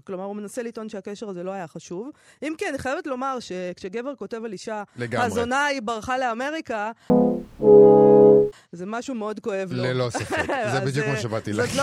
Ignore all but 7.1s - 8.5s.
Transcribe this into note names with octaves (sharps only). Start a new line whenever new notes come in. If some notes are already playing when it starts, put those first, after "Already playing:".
Already playing: F3 G#3 B3
C#3 G#3 D#4 G#4 B4